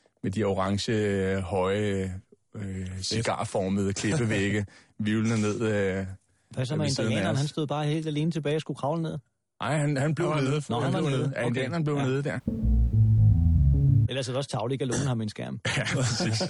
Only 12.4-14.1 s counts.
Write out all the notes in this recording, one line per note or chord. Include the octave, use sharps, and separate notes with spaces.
A3
A#1
A2
G#1
E2
C#2
C#3
A2